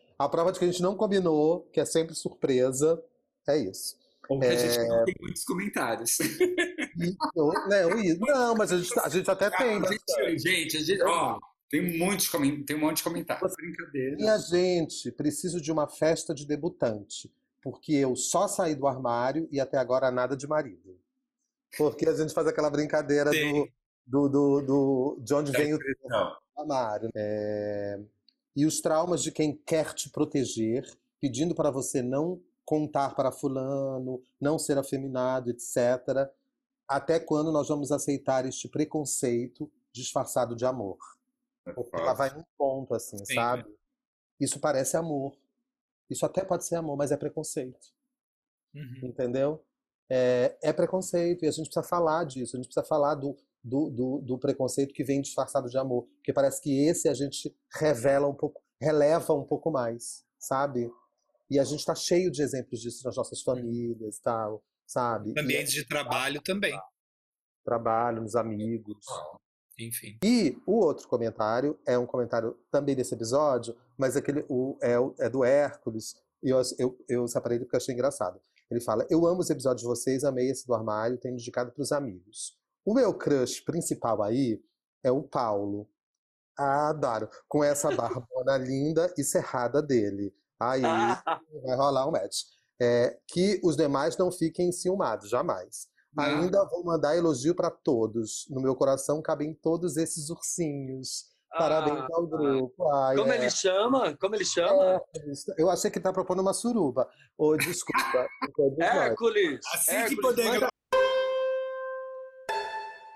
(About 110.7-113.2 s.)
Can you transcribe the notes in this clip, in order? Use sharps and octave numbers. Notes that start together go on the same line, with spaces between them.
C5
A5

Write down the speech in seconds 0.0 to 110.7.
A prova de que a gente não combinou, que é sempre surpresa, é isso. Ou que a gente não tem muitos comentários. E, eu- não, e- não, mas a gente, a gente até tem. A gente, gente, a gente, ó, tem, muitos, tem um monte de comentários. Brincadeira. Minha gente, preciso de uma festa de debutante, porque eu só saí do armário e até agora nada de marido. Porque a gente faz aquela brincadeira do, do, do, do- de onde vem o armário. É, E os traumas de quem quer te proteger, pedindo para você não contar para fulano, não ser afeminado, etc. Até quando nós vamos aceitar este preconceito disfarçado de amor? Porque ela vai num ponto, assim, Sim. sabe? Isso parece amor. Isso até pode ser amor, mas é preconceito. Uhum. Entendeu? É, é preconceito e a gente precisa falar disso. A gente precisa falar do, do, do, do preconceito que vem disfarçado de amor. Porque parece que esse a gente revela um pouco, releva um pouco mais, sabe? E a gente está cheio de exemplos disso nas nossas famílias, tal, sabe? E Ambientes de trabalho também, trabalho, nos amigos. Enfim. E o outro comentário é um comentário também desse episódio, mas aquele, o, é, o- é do Hércules, e eu, eu, eu separei ele porque eu achei engraçado. Ele fala: Eu amo os episódios de vocês, amei esse do armário, tenho indicado para os amigos. O meu crush principal aí é o Paulo. Ah, adoro. Com essa barbona linda e cerrada dele. Aí vai rolar um match. É, que os demais não fiquem enciumados, jamais. Ainda vou mandar elogio para todos. No meu coração cabem todos esses ursinhos. Parabéns Ah, ao grupo. Ai, Como é. ele chama? Como ele chama? Eu achei que ele tá propondo uma suruba. Ô, desculpa. Hércules. Assim que Hércules, poder manda-